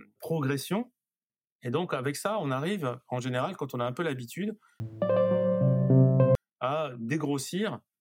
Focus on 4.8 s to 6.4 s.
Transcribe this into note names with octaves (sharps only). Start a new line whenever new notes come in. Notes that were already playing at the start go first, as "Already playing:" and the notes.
Already playing: A2
F#3 D5
C5
D5
F#3
C3
C3
B2 C5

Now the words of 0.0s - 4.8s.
progressions. Et donc avec ça, on arrive en général quand on a un peu l'habitude